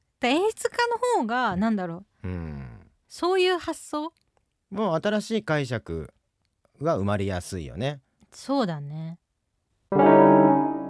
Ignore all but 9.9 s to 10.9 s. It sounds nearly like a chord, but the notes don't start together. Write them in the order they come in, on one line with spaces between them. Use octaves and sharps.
G3 D3 C#4 E4 D#4